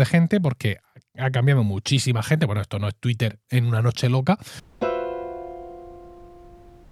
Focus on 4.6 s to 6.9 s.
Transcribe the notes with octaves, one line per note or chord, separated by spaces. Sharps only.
F4 F#4 B4 C5 E5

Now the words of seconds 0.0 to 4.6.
de gente, porque ha cambiado muchísima gente. Bueno, esto no es Twitter en una noche loca,